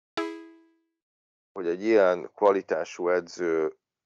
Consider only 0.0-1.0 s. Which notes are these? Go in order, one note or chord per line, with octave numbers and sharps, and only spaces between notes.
E4 G#4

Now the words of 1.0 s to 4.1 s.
hogy egy ilyen kvalitású edző